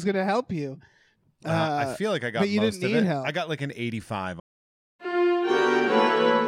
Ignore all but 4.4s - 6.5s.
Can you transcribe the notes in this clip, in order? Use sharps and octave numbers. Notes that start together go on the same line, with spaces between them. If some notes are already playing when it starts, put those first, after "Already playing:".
F4
D3 B3 F#4 G4 A#4 G5
E3 A3 A#3 A4 B4 C#5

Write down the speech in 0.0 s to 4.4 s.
going to help you. Uh, Uh, I feel like I got but you most didn't of need it. help. I got like an 85